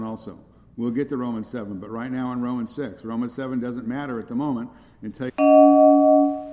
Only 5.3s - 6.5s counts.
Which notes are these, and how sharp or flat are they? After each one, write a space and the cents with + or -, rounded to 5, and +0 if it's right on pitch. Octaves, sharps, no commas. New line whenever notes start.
C#4 +45 D#5 +0 F#5 +0